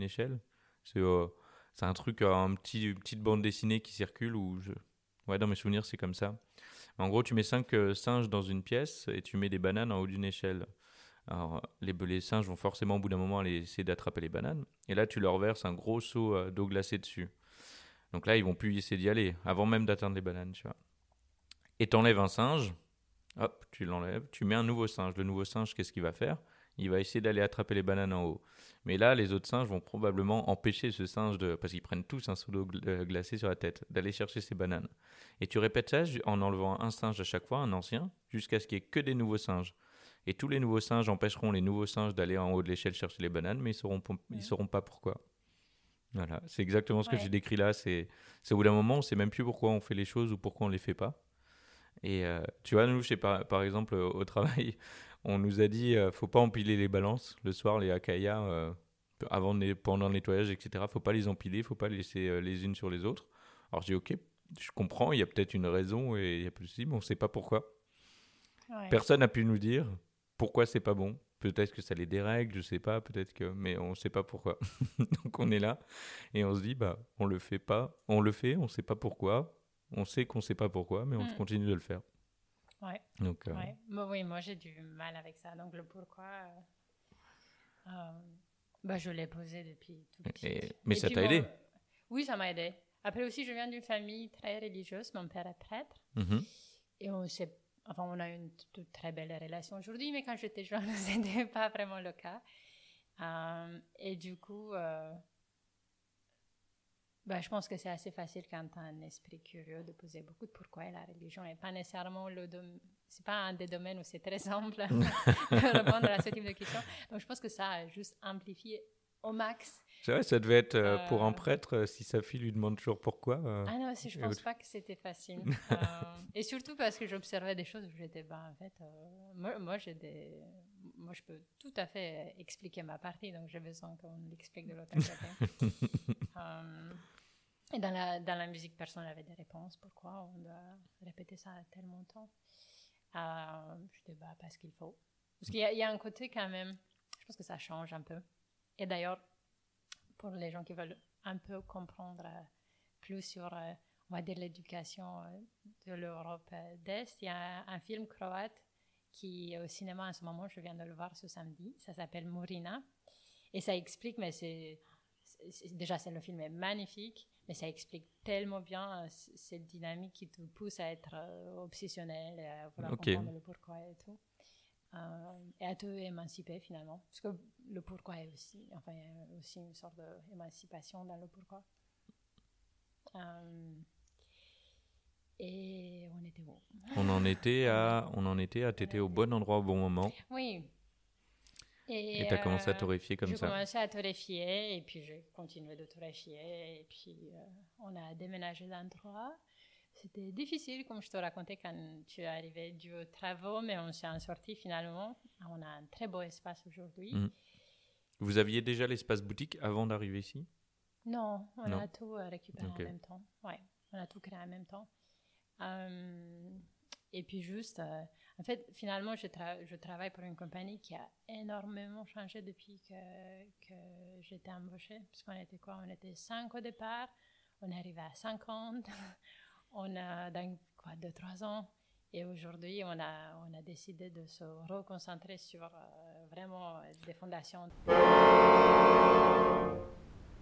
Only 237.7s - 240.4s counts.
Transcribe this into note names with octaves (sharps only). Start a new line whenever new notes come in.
F#2 D3 F3 A3